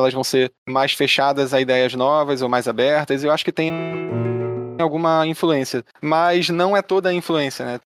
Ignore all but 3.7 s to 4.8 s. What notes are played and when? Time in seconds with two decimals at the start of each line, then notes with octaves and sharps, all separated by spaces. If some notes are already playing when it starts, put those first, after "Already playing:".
Already playing: E3 A4
3.78 F#4
3.94 F#4
4.09 A#2 A4
4.25 F#4
4.41 A4
4.57 B3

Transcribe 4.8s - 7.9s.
alguma influência. Mas não é toda a influência, né?